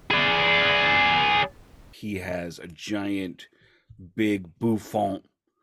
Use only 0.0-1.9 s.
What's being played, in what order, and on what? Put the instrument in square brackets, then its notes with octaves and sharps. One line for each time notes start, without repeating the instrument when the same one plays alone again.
[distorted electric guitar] G#4 D5